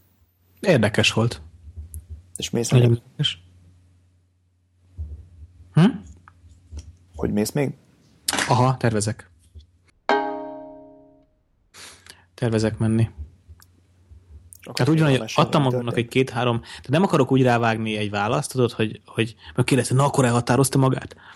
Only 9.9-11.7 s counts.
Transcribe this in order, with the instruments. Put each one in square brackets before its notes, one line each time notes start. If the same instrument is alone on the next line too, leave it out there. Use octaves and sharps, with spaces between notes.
[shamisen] C#3 D#4 G#4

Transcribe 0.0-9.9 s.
Érdekes volt. És mész még? Érdekes. Hm? Hogy mész még? Aha, tervezek.